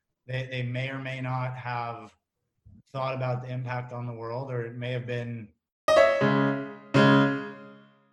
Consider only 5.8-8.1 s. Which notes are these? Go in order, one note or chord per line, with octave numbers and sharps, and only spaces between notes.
D#5
C#5 E5
C#3 G#3
C#3 G#3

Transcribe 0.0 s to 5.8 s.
they, they may or may not have thought about the impact on the world, or it may have been